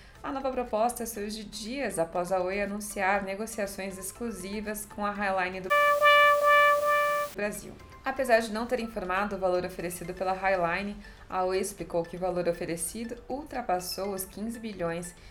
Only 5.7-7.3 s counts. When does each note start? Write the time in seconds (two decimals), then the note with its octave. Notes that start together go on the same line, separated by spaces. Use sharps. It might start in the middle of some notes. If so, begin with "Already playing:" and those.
Already playing: D5
6.01 D5
6.41 D5
6.81 D5